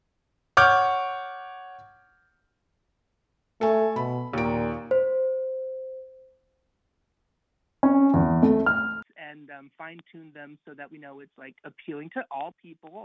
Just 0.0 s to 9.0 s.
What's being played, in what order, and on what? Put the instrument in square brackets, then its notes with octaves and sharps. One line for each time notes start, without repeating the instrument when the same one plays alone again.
[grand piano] C#5 F#5 D6 F6 G6
[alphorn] A3 [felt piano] A4 G#5
[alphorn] B2 [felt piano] B5
[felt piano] D#2 D7 [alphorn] A#2
[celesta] C5
[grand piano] C#4
E2
A3
F6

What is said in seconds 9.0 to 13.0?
and um, fine tune them so that we know it's like appealing to all people